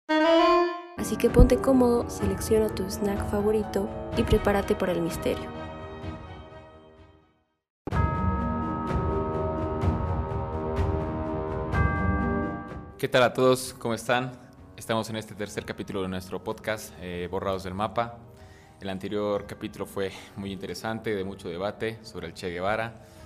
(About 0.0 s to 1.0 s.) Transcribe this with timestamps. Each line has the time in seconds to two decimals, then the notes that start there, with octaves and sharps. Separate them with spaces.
0.10 D#4
0.20 D#4
0.24 E4
0.39 F4